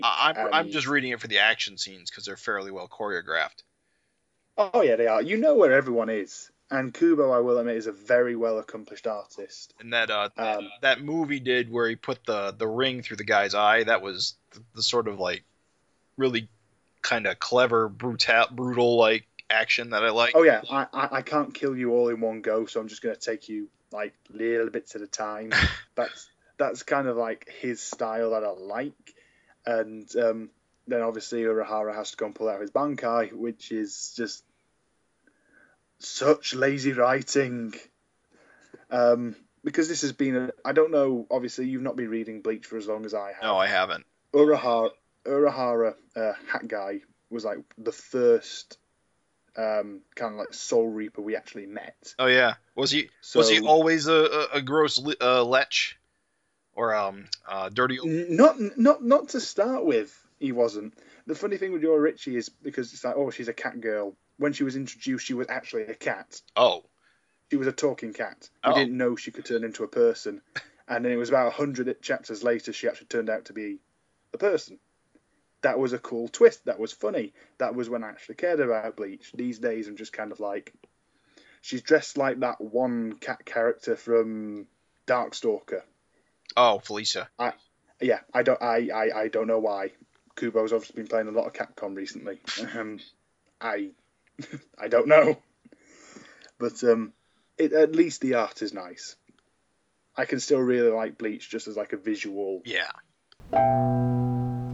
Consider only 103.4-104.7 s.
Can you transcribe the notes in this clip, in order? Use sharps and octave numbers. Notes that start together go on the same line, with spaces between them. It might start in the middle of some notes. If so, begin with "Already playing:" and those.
B2 E5 G5